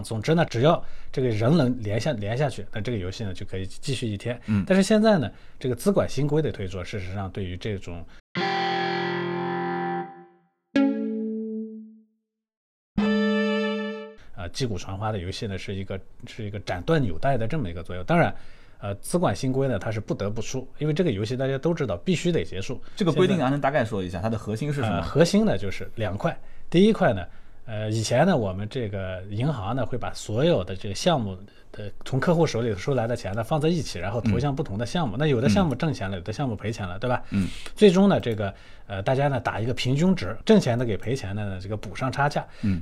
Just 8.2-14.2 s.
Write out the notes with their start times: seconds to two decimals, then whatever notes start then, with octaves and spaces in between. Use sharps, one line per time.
8.37 F3 G4
10.76 A3 C#4
12.98 G#3 A4 D5